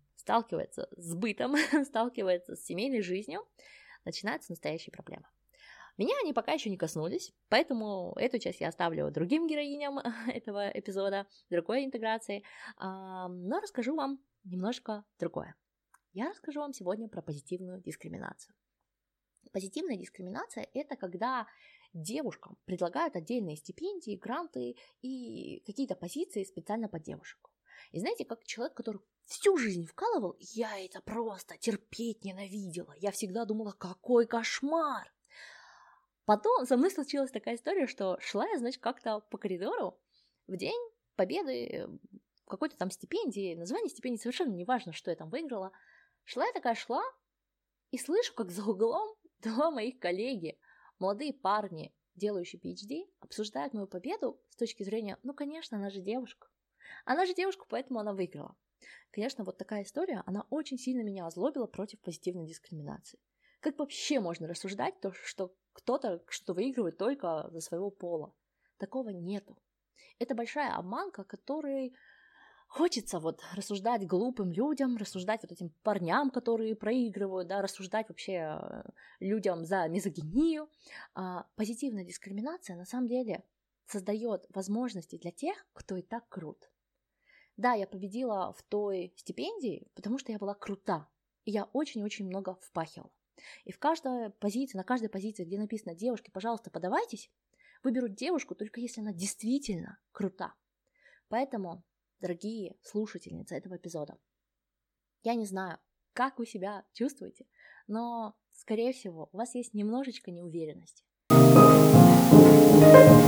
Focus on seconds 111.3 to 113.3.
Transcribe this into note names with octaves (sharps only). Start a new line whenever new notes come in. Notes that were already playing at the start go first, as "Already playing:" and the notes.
Already playing: C3 D#3 A#3 D#6
D#3 G#3 C4 D#6
A#2 F3 C4
D3 F3 G#3 C4
D#3 G#3 D4
D#5
C5
A#2 G#3 D4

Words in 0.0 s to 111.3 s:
сталкивается с бытом, сталкивается с семейной жизнью, начинаются настоящие проблемы. Меня они пока еще не коснулись, поэтому эту часть я оставлю другим героиням этого эпизода, другой интеграции, но расскажу вам немножко другое. Я расскажу вам сегодня про позитивную дискриминацию. Позитивная дискриминация– это когда девушкам предлагают отдельные стипендии, гранты и какие-то позиции специально под девушек. И знаете, как человек, который всю жизнь вкалывал, я это просто терпеть ненавидела. Я всегда думала, какой кошмар. Потом со мной случилась такая история, что шла я, значит, как-то по коридору в день победы какой-то там стипендии, название стипендии совершенно не важно, что я там выиграла. Шла я такая шла, и слышу, как за углом два моих коллеги, молодые парни, делающие PhD, обсуждают мою победу с точки зрения, ну, конечно, она же девушка. Она же девушка, поэтому она выиграла. Конечно, вот такая история, она очень сильно меня озлобила против позитивной дискриминации. Как вообще можно рассуждать то, что кто-то что-то выигрывает только за своего пола? Такого нету. Это большая обманка, которой хочется вот рассуждать глупым людям, рассуждать вот этим парням, которые проигрывают, да, рассуждать вообще э, людям за мизогинию. А, позитивная дискриминация на самом деле создает возможности для тех, кто и так крут. Да, я победила в той стипендии, потому что я была крута, и я очень-очень много впахивала. И в каждой позиции, на каждой позиции, где написано «девушки, пожалуйста, подавайтесь», выберут девушку только если она действительно крута. Поэтому, дорогие слушательницы этого эпизода, я не знаю, как вы себя чувствуете, но, скорее всего, у вас есть немножечко неуверенности.